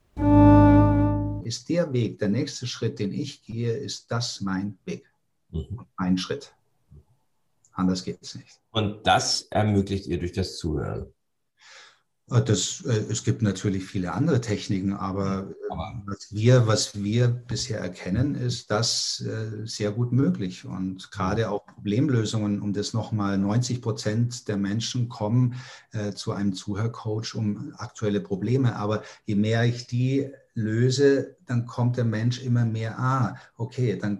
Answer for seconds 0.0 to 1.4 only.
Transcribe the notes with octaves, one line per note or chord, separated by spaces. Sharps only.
G#1 D4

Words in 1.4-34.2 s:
Ist der Weg, der nächste Schritt, den ich gehe, ist das mein Weg, mhm. mein Schritt. Anders geht es nicht. Und das ermöglicht ihr durch das Zuhören. Äh, das, äh, es gibt natürlich viele andere Techniken, aber, äh, aber, was, wir, was wir bisher erkennen, ist das sehr gut möglich. Und gerade auch Problemlösungen, um das nochmal 90 Prozent der Menschen kommen äh, zu einem Zuhörcoach um aktuelle Probleme. Aber je mehr ich die löse, dann kommt der Mensch immer mehr, ah, okay, dann